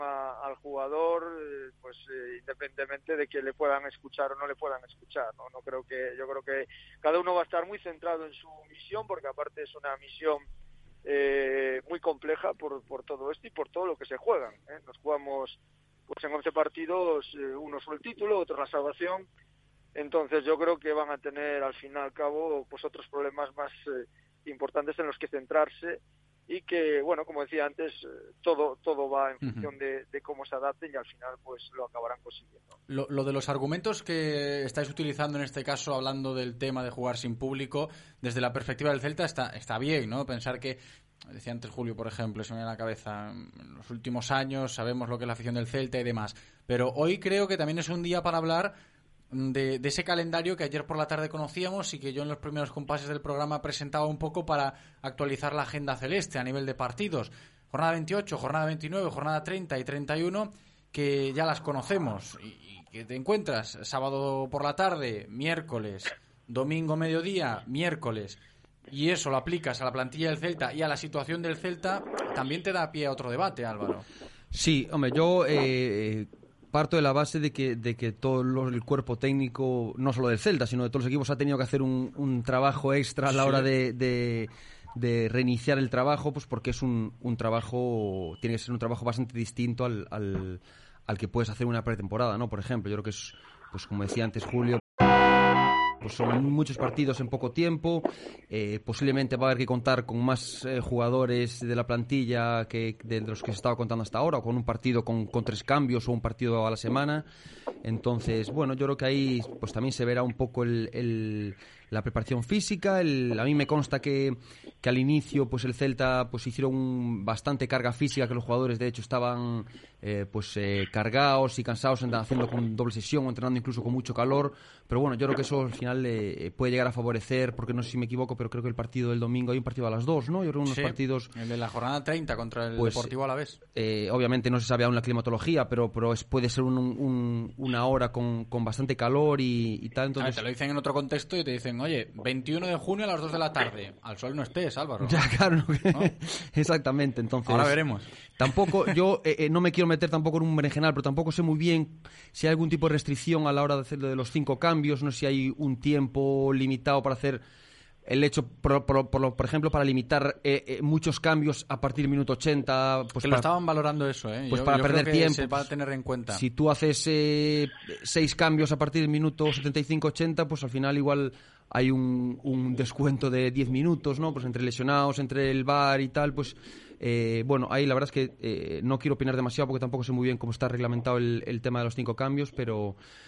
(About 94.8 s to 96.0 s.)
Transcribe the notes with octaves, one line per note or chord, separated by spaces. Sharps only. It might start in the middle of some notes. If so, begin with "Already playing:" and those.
C2 B4
B5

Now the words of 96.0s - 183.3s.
pues son muchos partidos en poco tiempo. Eh, posiblemente va a haber que contar con más eh, jugadores de la plantilla que de los que se estaba contando hasta ahora, o con un partido con, con, tres cambios o un partido a la semana. Entonces, bueno, yo creo que ahí pues también se verá un poco el, el la preparación física. El, a mí me consta que, que, al inicio pues el Celta pues hicieron bastante carga física, que los jugadores de hecho estaban eh, pues eh, cargados y cansados haciendo con doble sesión o entrenando incluso con mucho calor. Pero bueno, yo creo que eso al final eh, puede llegar a favorecer, porque no sé si me equivoco, pero creo que el partido del domingo hay un partido a las dos, ¿no? Yo creo unos partidos... El de la jornada 30 contra el pues, Deportivo a la vez. Eh, obviamente no se sabe aún la climatología, pero, pero puede ser un, una hora con, con bastante calor y, tal. Entonces... te lo dicen en otro contexto y te dicen, oye, 21 de junio a las 2 de la tarde. Al sol no estés, Álvaro. Ya, claro. Exactamente, entonces... Ahora veremos. Tampoco, yo eh, no me quiero meter tampoco en un berenjenal, pero tampoco sé muy bien si hay algún tipo de restricción a la hora de hacer de los cinco cambios no sé si hay un tiempo limitado para hacer el hecho, por, por, ejemplo, para limitar eh, eh, muchos cambios a partir del minuto 80. Pues que lo estaban valorando eso, ¿eh? Pues para perder tiempo. Se va a tener en cuenta. Si tú haces eh, seis cambios a partir del minuto 75-80, pues al final igual hay un, un descuento de 10 minutos, ¿no? Pues entre lesionados, entre el bar y tal, pues eh, bueno, ahí la verdad es que eh, no quiero opinar demasiado porque tampoco sé muy bien cómo está reglamentado el, el tema de los cinco cambios, pero